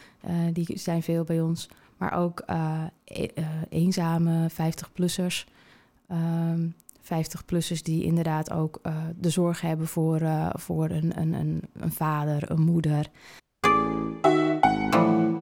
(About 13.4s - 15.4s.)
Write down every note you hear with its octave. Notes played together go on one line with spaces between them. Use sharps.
A1 G#4 D5
D#3 F#4 E5
G#1 F#5
A2 E3 F3 G3